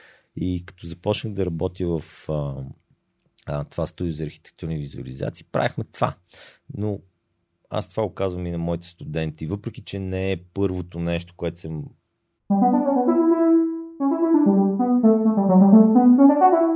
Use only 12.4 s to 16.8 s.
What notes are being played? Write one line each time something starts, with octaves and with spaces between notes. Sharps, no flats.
G3
B3
D4
C#4
B3
E4
E4
E4
C#4
E4
E4
D4
G3
G3
B3
A3
A3
G3
F#3
G3
A3
B3
C#4
D4
F#4
E4